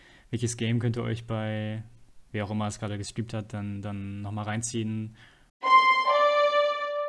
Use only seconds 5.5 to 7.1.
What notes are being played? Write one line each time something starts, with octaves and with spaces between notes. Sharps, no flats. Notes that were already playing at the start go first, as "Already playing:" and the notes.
C6
D5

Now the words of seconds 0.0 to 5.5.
Welches Game könnt ihr euch bei wer auch immer es gerade gestreamt hat, dann, dann nochmal reinziehen.